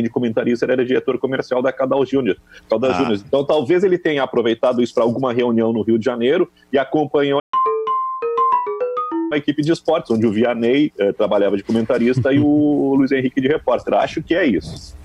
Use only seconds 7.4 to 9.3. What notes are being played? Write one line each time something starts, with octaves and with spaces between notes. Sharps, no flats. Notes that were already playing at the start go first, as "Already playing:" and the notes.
C6
A4
C6
A#4
C6
B5
G#4
B4
D#6
E4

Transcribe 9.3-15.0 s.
a equipe de esportes, onde o Vianney eh, trabalhava de comentarista e o Luiz Henrique de repórter. Acho que é isso.